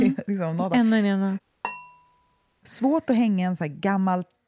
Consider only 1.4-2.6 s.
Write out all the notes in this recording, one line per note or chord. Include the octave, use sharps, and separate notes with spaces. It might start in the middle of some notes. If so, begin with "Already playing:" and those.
B5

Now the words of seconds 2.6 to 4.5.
Svårt att hänga en så gammal